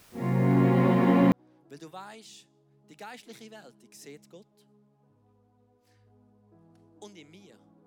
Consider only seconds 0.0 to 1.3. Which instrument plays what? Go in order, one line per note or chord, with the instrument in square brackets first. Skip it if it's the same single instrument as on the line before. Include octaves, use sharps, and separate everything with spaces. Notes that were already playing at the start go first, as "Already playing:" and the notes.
[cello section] C3 F#3 A#3 C#4 F4